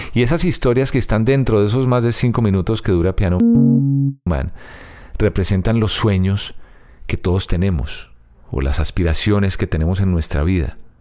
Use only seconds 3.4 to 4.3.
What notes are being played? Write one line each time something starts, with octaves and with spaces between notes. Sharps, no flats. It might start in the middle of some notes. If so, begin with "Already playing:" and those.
Already playing: A#3
C#3